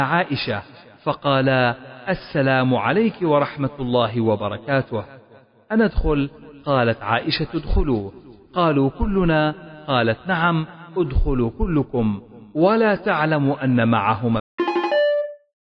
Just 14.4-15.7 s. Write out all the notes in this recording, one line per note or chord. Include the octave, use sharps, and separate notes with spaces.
F4
G#5
F4
G#5
D5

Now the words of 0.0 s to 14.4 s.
عائشة فقالا السلام عليك ورحمة الله وبركاته. أندخل؟ قالت عائشة ادخلوا. قالوا كلنا؟ قالت نعم ادخلوا كلكم. ولا تعلم أن معهما